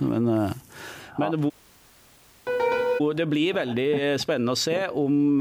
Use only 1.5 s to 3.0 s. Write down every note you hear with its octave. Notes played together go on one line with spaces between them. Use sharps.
B4
A#4
B4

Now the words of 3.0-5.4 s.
det blir veldig spennende å se om